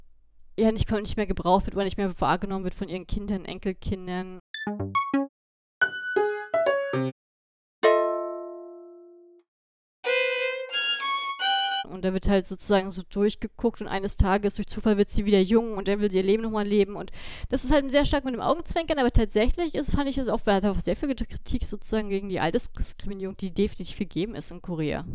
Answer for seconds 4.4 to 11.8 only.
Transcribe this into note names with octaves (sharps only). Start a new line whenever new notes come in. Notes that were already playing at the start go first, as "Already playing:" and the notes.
A6
G#3
G2
C#6
C#4
F#6
G#4
E5
C#5
C3
F4 A4 D#5 E5
B4 C5
C5
F6 G#6
C#6
G5 F#6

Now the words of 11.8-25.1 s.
Und da wird halt sozusagen so durchgeguckt und eines Tages durch Zufall wird sie wieder jung und dann will sie ihr Leben nochmal leben. Und das ist halt sehr stark mit dem Augenzwinkern, aber tatsächlich ist, fand ich es auch, da auch sehr viel Kritik sozusagen gegen die Altersdiskriminierung, die definitiv gegeben ist in Korea.